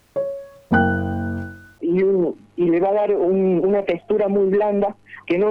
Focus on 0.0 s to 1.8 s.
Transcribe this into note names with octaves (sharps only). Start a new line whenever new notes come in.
C#5
F#1 A#3 G5 F#6